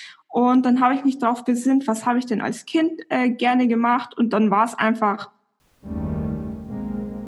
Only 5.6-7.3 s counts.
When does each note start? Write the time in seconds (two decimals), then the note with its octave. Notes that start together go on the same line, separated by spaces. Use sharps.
5.84 F#1 D#2 D#3 G3 A3 C#4
6.67 B1 G#3 A#3 C4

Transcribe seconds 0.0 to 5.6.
und dann habe ich mich darauf besinnt, was habe ich denn als Kind äh, gerne gemacht? Und dann war es einfach